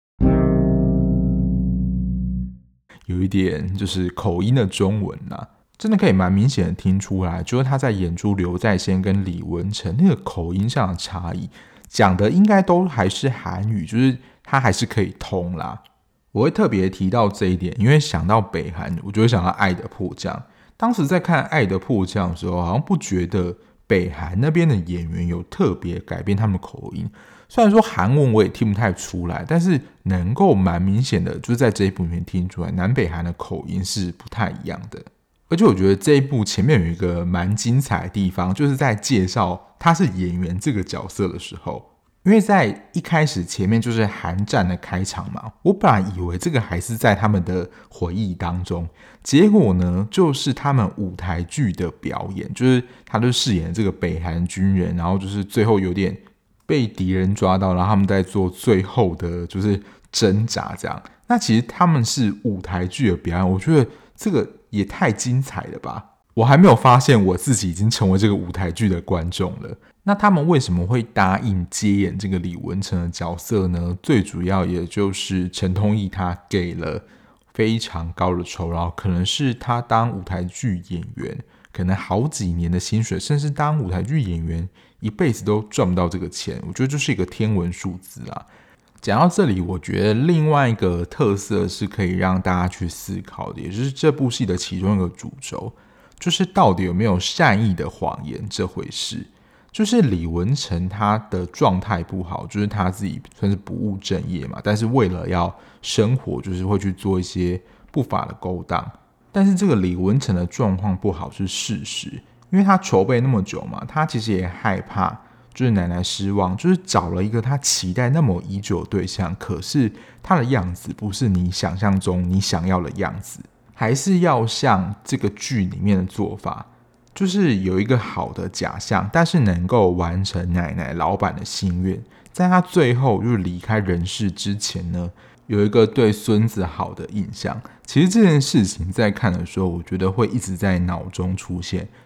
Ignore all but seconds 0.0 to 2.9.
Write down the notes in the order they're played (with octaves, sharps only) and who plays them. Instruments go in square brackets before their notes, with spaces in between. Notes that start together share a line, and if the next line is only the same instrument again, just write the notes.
[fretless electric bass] B1 C3 D#3